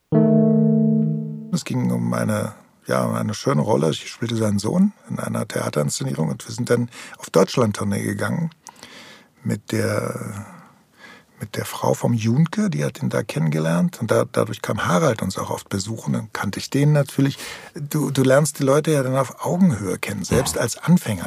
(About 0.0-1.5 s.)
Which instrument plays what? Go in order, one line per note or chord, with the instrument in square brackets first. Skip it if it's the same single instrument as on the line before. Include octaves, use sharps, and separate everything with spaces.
[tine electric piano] D#3 A3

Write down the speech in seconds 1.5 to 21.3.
Es ging um eine, ja, um eine schöne Rolle. Ich spielte seinen Sohn in einer Theaterinszenierung und wir sind dann auf Deutschland-Tournee gegangen mit der, mit der Frau vom Junke, die hat ihn da kennengelernt. Und da, dadurch kam Harald uns auch oft besuchen. Dann kannte ich den natürlich. Du, du lernst die Leute ja dann auf Augenhöhe kennen, selbst als Anfänger.